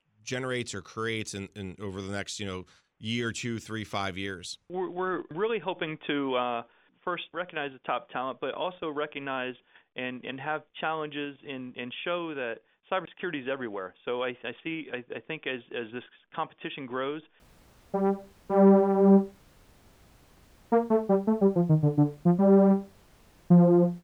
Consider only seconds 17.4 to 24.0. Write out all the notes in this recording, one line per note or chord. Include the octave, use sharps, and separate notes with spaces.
G3
G3
A#3
A3
G3
A3
G3
F3
D#3
D3
D3
F3
G3
F3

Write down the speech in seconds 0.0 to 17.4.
generates or creates in, in over the next, you know, year, two, three, five years? We're, we're really hoping to uh, first recognize the top talent, but also recognize and, and have challenges and, and show that cybersecurity is everywhere. So I, I see, I, I think as, as this competition grows,